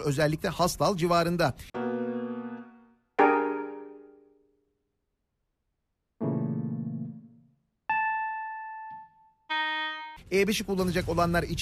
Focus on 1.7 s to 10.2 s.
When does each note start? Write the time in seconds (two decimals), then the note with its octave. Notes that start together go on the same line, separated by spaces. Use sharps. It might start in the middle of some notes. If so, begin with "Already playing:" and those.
1.74 B2 A#3 B3
3.19 D4 G4 G#4 A#4 G5 G#5
6.21 A#2 C#3 E3 A3 A#3
7.90 A5
9.50 D#4